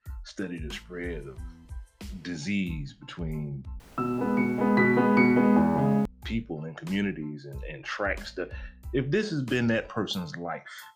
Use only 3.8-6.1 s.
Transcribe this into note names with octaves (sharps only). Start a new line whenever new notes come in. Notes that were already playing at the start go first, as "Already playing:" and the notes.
B2 E6
G#3 B3
B2 C#7
G#3 B3
B2 B6
G#3 B3
B2 C#7
G#3 B3
E2
C#3 G#3